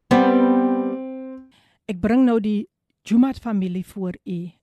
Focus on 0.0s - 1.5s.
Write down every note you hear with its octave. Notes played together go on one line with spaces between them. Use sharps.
G3 B3 C4